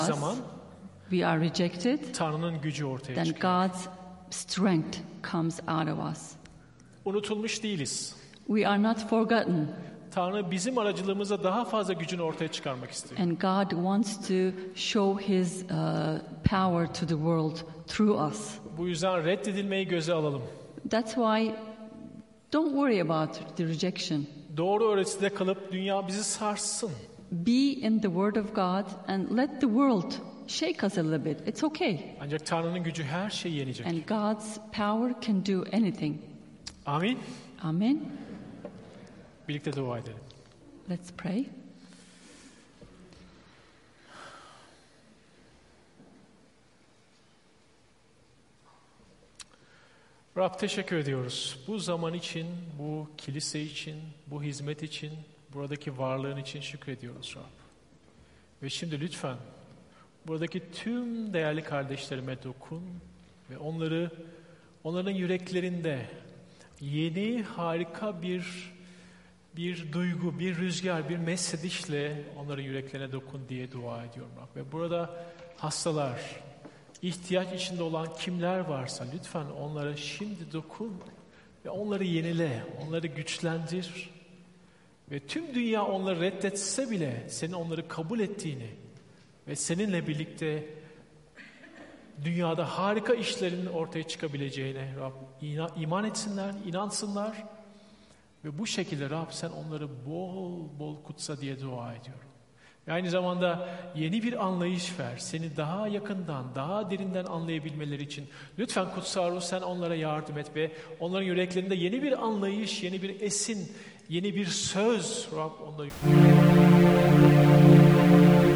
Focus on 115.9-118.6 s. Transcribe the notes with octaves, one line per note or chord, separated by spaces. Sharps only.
D3 F3